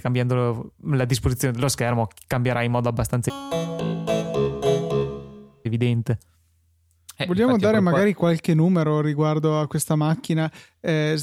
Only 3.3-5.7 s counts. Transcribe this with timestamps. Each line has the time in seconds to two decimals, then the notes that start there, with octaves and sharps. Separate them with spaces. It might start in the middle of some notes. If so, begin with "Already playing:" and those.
Already playing: C#4
3.52 E3
3.79 A1
4.08 A2 E3
4.34 C#2
4.63 C#3 E3
4.91 C#2